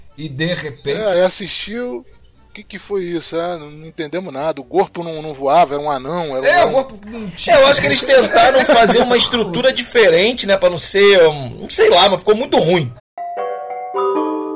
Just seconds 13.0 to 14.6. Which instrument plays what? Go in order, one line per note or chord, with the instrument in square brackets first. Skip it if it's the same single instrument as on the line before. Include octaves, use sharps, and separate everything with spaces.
[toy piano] F5
B4 C#5 D5 F#5 C#6
F#5
G4 C5 B5 D6 D#6
D#4 A4 D#5 C#6 D6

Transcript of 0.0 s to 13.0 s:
E de repente. É, assistiu. O que, que foi isso? É, não entendemos nada. O corpo não, não voava, era um anão. Era É, um... o corpo não tinha. É, eu acho que eles tentaram fazer uma estrutura diferente, né? Pra não ser. um, Não sei lá, mas ficou muito ruim.